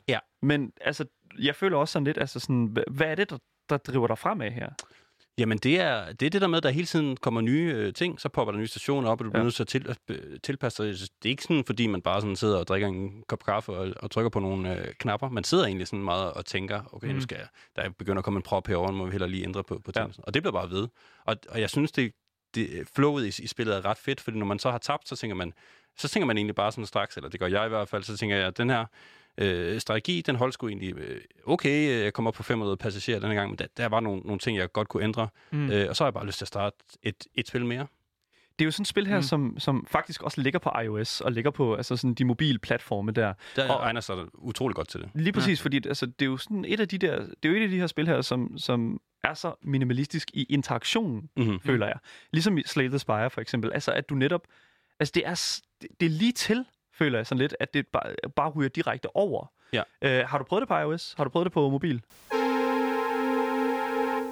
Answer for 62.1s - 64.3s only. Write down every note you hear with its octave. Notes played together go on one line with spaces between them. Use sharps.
C4 A4 A#4 C5 G#5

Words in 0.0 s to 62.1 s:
Ja. Men altså, jeg føler også sådan lidt, altså sådan, hvad, hvad er det, der, der driver dig fremad her? Jamen, det er, det er det der med, at der hele tiden kommer nye øh, ting, så popper der nye stationer op, og du bliver Ja. nødt til at til, øh, tilpasse dig. Det er ikke sådan, fordi man bare sådan sidder og drikker en kop kaffe og, og trykker på nogle øh, knapper. Man sidder egentlig sådan meget og tænker, okay, mm. Nu skal jeg, der begynder at komme en prop herover, nu må vi heller lige ændre på, på Ja. ting. Og det bliver bare ved. Og, og jeg synes, det, det flowet i, i spillet er ret fedt, fordi når man så har tabt, så tænker man, så tænker man egentlig bare sådan straks, eller det gør jeg i hvert fald, så tænker jeg, at den her øh, strategi, den holdt sgu egentlig øh, okay. øh, Jeg kom op på 500 passagerer denne gang, men der, der var nogle, nogle ting, jeg godt kunne ændre. Mm. Øh, og så har jeg bare lyst til at starte et, et spil mere. Det er jo sådan et spil her, Mm. som, som faktisk også ligger på iOS, og ligger på altså sådan de mobile platforme der. Der Og- egner sig utrolig godt til det. Lige præcis, ja. fordi altså, det er jo sådan et af de der, det er jo et af de her spil her, som, som er så minimalistisk i interaktionen, Mm-hmm. føler jeg. Ligesom i Slay the Spire for eksempel. Altså, at du netop, altså det er, det er lige til, føler jeg sådan lidt, at det bare, bare ryger direkte over. Ja. Øh, har du prøvet det på iOS? Har du prøvet det på mobil?